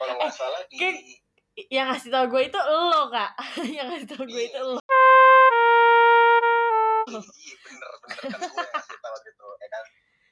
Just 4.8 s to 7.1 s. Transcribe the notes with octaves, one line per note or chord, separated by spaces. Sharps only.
C5
A#4
A#4
A4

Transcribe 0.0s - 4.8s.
kalau nggak salah di kayak- Yang ngasih tau gue itu lo, Kak. Yang ngasih tau gue itu Iya, lo.